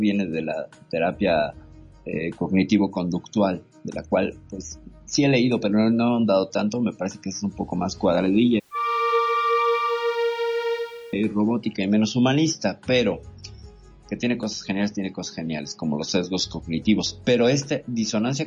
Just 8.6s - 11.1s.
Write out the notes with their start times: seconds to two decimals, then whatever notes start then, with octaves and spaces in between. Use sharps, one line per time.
8.73 A#4 D6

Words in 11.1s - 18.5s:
y robótica y menos humanista, pero que tiene cosas geniales, tiene cosas geniales, como los sesgos cognitivos. Pero esta disonancia